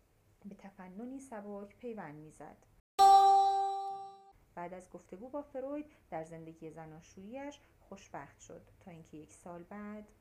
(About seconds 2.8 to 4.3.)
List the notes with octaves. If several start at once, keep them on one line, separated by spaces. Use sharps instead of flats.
G4